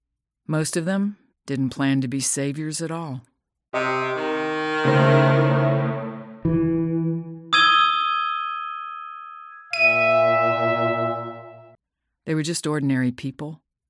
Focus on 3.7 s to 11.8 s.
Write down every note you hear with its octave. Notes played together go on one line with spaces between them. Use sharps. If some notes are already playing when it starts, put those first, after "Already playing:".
C3 D#5
D#3
A2 C#3 C5
E3
D#6 E6 G#6 D#7 G7
A#2 E5 D#7